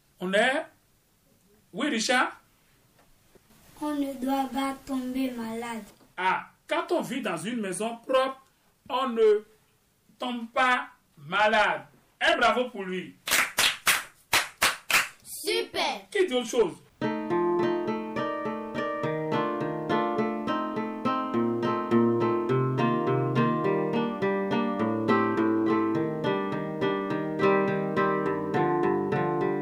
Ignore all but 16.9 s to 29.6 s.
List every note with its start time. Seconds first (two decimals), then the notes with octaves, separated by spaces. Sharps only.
17.01 A3 D#4
17.30 F3
17.59 A3 D#4
17.87 A3
18.16 D#4 A#4 D5
18.45 A3
18.75 D#4 A#4 D5
19.03 D#3
19.32 A3 D4 F4
19.60 D#3
19.89 A3 D4 F4
20.18 A3
20.47 C4 D#4
20.76 A3
21.05 C4 D#4
21.34 A#2
21.62 A3 C4 D#4
21.91 A#2
22.20 A3 C4 D#4
22.49 C3
22.78 D#3 A#3 F4
23.07 C3
23.35 D#3 A#3 F4
23.64 G3
23.93 A#3 D4
24.22 G3
24.51 A#3 D4
24.79 A2
25.08 A3 C4 G4
25.37 A2
25.66 A3 C4 G4
25.95 D#3
26.24 G3 D4
26.52 D#3
26.81 G3 D4
27.10 D#3
27.39 G3 C4 G4
27.68 D#3
27.96 G3 C4 G4
28.26 G2
28.54 D3 F3
28.83 G2
29.12 D3 F3
29.41 G3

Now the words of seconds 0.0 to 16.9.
On est... Oui, Richard? On ne doit pas tomber malade. Ah, quand on vit dans une maison propre, on ne tombe pas malade. Un bravo pour lui. Super. Qui dit autre chose?